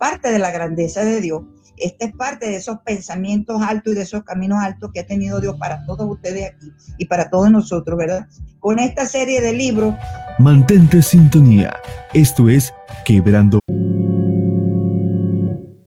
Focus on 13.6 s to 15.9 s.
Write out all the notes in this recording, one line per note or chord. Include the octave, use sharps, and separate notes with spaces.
G#2 C#3 F3 F#3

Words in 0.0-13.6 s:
parte de la grandeza de Dios, esta es parte de esos pensamientos altos y de esos caminos altos que ha tenido Dios para todos ustedes aquí y para todos nosotros, ¿verdad? Con esta serie de libros. Mantente sintonía. Esto es Quebrando